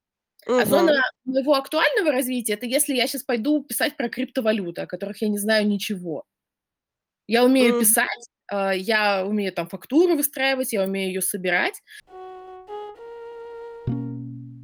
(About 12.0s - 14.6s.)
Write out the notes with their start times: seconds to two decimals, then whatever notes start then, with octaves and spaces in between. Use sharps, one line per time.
12.10 F#4
12.69 G#4
12.98 A#4
13.87 B2 A#3 C#4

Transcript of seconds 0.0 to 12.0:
А зона моего актуального развития- это если я щас пойду писать про криптовалюты, о которых я не знаю ничего. Я умею Мгм. писать, я умею там фактуру выстраивать, я умею её собирать,